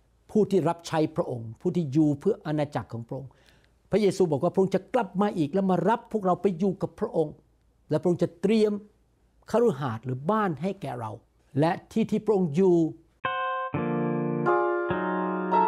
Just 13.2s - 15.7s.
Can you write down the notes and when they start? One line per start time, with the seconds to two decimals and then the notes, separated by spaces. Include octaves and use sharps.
13.25 C5 F#5
13.74 D3 F3 A#3
14.46 F4 G#4 D5
14.90 F#3 D#4
15.52 A4 E5 A#5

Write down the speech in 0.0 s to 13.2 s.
ผู้ที่รับใช้พระองค์ ผู้ที่อยู่เพื่ออาณาจักรของพระองค์พระเยซูบอกว่าพระองค์จะกลับมาอีกแล้วมารับพวกเราไปอยู่กับพระองค์และพระองค์จะเตรียมคฤหาสน์หรือบ้านให้แก่เราและที่ที่พระองค์อยู่